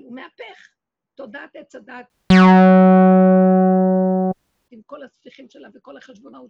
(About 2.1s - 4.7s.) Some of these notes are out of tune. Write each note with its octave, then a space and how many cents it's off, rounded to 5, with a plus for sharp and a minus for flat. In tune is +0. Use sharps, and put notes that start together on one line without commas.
F#3 +15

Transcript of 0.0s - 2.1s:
הוא מהפך. תודעת עץ הדעת